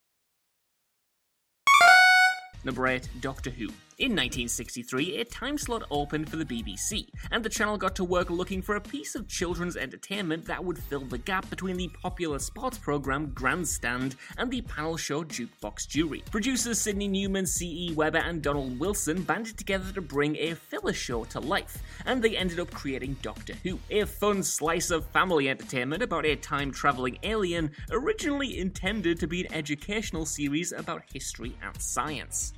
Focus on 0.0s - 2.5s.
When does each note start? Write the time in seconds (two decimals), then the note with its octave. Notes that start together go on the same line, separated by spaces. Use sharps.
1.67 C#6
1.74 D6
1.81 F5
1.88 F#5